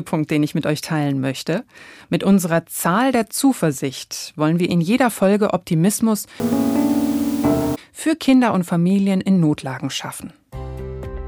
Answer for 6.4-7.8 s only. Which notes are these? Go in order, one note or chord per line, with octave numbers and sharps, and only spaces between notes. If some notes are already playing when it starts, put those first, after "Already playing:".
Already playing: A2 E3 G#3 A#3 B3
C#4
D4
E1 D2 C3 D4